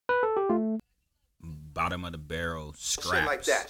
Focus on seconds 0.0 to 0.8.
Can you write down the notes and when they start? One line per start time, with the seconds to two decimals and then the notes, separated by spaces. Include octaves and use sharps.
0.09 B4
0.23 A4
0.37 G4
0.49 A3 F4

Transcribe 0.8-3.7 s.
bottom of the barrel scraps. Shit like that.